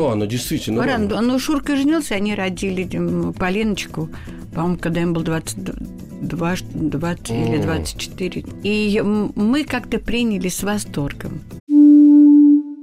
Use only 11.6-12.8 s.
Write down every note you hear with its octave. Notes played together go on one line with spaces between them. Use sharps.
D4